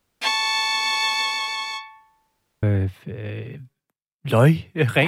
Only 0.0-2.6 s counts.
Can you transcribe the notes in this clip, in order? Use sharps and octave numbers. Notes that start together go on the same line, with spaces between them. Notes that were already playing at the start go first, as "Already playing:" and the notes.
A5 C#6